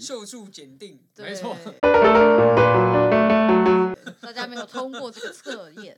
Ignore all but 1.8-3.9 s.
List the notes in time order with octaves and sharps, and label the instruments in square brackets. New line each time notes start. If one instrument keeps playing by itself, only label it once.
[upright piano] D4 B4
A#4
A3 A4
D4 A#4
A#2
A#2 B4
F#3
D4
A3
A3
F#3
F#3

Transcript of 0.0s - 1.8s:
受助检定，没错，